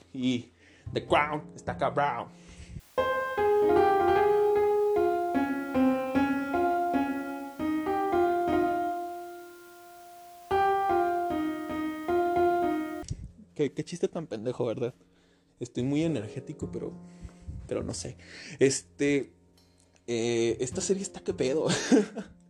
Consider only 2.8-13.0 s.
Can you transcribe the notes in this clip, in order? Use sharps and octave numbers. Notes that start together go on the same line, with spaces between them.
C5
G#4
D#4
F4
G4
F4
G4
G#4
G#4
F4
C#4
C4
C#4
F4
C#4
D#4
G4
F4
D#4
F4
G4
F4
D#4
D#4
F4
F4
D#4